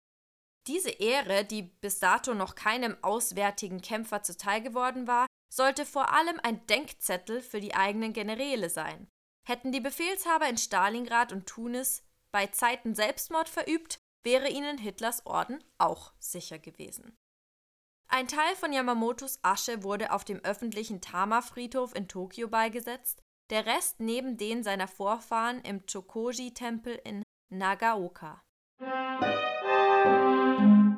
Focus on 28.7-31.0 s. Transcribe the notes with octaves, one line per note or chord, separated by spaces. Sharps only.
C4
B4 D5 D#5 F#5
G4 C5 D#5 A5
G3 C4 C5
G#3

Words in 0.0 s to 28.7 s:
Diese Ehre, die bis dato noch keinem auswärtigen Kämpfer zuteil geworden war, sollte vor allem ein Denkzettel für die eigenen Generäle sein. Hätten die Befehlshaber in Stalingrad und Tunis bei Zeiten Selbstmord verübt, wäre ihnen Hitlers Orden auch sicher gewesen. Ein Teil von Yamamotos Asche wurde auf dem öffentlichen Tama-Friedhof in Tokio beigesetzt, der Rest neben den seiner Vorfahren im Chokoji-Tempel in Nagaoka.